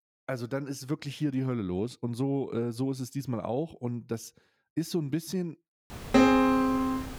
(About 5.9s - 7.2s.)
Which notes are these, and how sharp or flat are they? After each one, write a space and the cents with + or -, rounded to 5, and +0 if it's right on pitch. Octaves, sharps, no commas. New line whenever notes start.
C4 +0 G#4 +0 C5 +0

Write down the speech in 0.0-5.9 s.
also dann ist wirklich hier die Hölle los. Und so, äh, so ist es diesmal auch. Und das ist so ein bisschen,